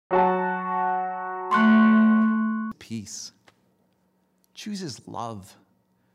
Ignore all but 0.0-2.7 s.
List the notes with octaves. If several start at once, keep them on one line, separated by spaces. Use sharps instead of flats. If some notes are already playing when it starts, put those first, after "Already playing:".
F#3 F#4 A5
A3 C6 C#6 F#6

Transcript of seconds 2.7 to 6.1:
peace, choose his love